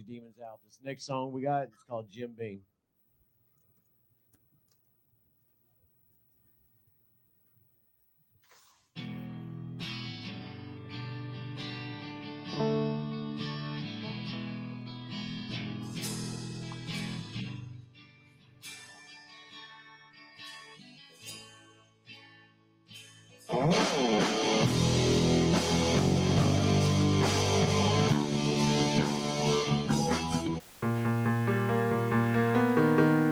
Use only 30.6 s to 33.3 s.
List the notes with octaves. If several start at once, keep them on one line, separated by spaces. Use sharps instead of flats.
A#2
A#2
A#2
G3
A#3
A#2
A#2
A#3
B3
D#3
D#3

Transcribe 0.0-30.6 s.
demons out. This next song we got it's called Jim Beam.